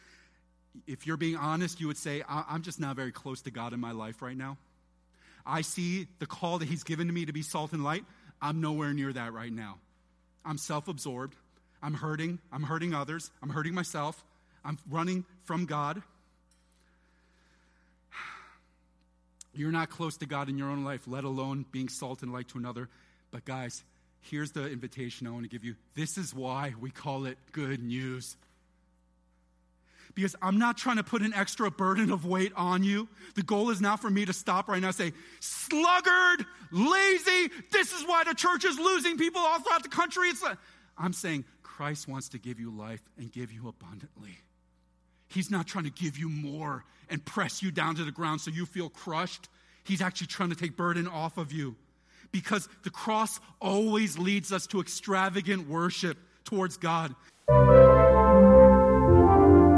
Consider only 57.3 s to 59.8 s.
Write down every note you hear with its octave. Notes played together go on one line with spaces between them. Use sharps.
C2 B4 D5
D5
C2 C5 E5
C2 A4 C5
C2
G3
C2
C2
C2
F2 F4 A4
E4 G4
F2
D4 F4
F2 D4 F4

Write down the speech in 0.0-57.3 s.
If you're being honest, you would say, I'm just not very close to God in my life right now. I see the call that He's given to me to be salt and light. I'm nowhere near that right now. I'm self absorbed. I'm hurting. I'm hurting others. I'm hurting myself. I'm running from God. You're not close to God in your own life, let alone being salt and light to another. But, guys, here's the invitation I want to give you. This is why we call it good news. Because I'm not trying to put an extra burden of weight on you. The goal is not for me to stop right now and say, sluggard, lazy, this is why the church is losing people all throughout the country. It's like, I'm saying Christ wants to give you life and give you abundantly. He's not trying to give you more and press you down to the ground so you feel crushed. He's actually trying to take burden off of you. Because the cross always leads us to extravagant worship towards God.